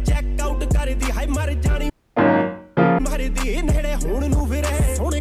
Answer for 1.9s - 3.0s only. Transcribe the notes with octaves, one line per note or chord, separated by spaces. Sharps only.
G#1 F#2 D#3 A#3 F4
C#3 F3 A#3 F4